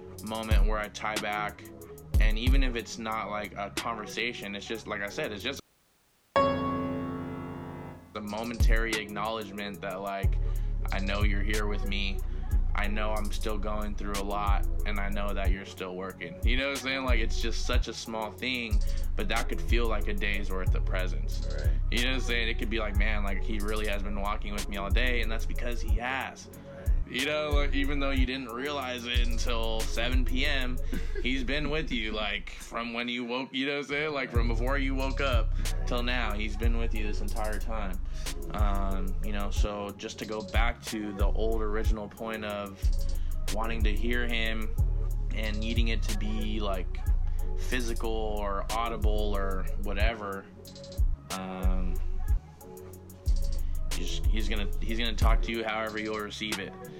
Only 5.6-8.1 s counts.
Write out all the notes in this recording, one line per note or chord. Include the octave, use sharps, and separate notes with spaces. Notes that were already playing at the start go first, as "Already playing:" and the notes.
G1 F2 C#5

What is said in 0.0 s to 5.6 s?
moment where I tie back, and even if it's not like a conversation, it's just like I said, it's just